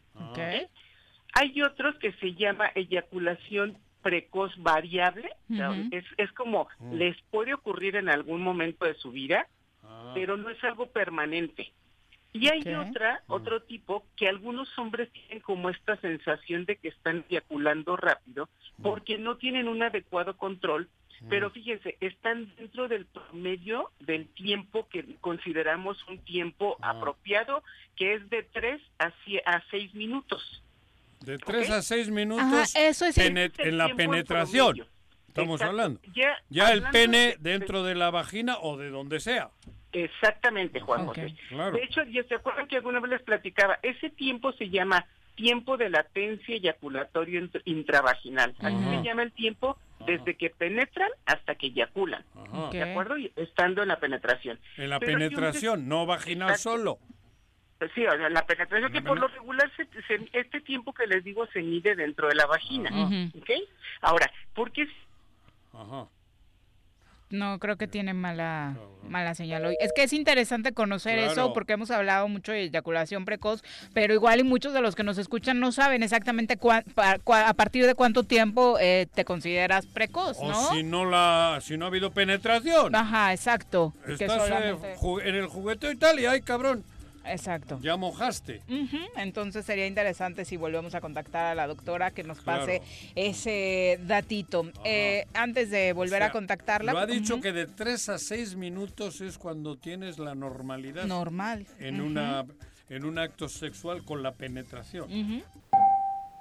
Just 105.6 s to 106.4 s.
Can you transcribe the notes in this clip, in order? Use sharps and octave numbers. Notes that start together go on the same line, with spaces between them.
G5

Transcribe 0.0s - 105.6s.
Ok. Hay otros que se llama eyaculación precoz variable, o sea, Ujú. es, es como Mm. les puede ocurrir en algún momento de su vida, Ah. pero no es algo permanente. Y hay otra, otro tipo, que algunos hombres tienen como esta sensación de que están eyaculando rápido porque no tienen un adecuado control, pero fíjense, están dentro del promedio del tiempo que consideramos un tiempo apropiado, que es de 3 a, sie- a 6 minutos. De 3 ¿ok? a 6 minutos Ajá, eso es el- en la penetración. Estamos Exacto. hablando. Ya, Ya el pene de- de- dentro de la vagina o de donde sea. Exactamente, Juan. José. Claro. De hecho, ya se acuerdan que alguna vez les platicaba, ese tiempo se llama tiempo de latencia eyaculatorio int- intravaginal. Así Ajá. se llama el tiempo desde que penetran hasta que eyaculan. ¿De acuerdo? Y Estando en la penetración. En la Pero hay un penetración, no vaginal Exacto. solo. Sí, o sea, la penetración que por lo regular, se- se- este tiempo que les digo se mide dentro de la vagina. Ujú. ¿Ok? Ahora, ¿por qué Ajá. No, creo que tiene mala, mala señal hoy. Es que es interesante conocer Claro. eso porque hemos hablado mucho de eyaculación precoz, pero igual y muchos de los que nos escuchan no saben exactamente pa- cua- a partir de cuánto tiempo eh, te consideras precoz, O ¿no? si no la, si no ha habido penetración. Ajá, exacto. Estás eh, solamente- en el jugueteo y tal y ay cabrón, Exacto. ya mojaste. Ujú, Entonces sería interesante si volvemos a contactar a la doctora que nos Claro. pase ese datito. Eh, antes de volver O sea, a contactarla. Lo ha dicho ujú, que de 3 a 6 minutos es cuando tienes la normalidad Normal. en Ujú, una en un acto sexual con la penetración.